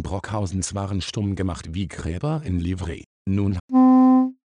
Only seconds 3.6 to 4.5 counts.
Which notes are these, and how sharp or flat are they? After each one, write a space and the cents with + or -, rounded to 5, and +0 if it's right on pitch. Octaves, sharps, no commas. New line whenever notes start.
C4 -30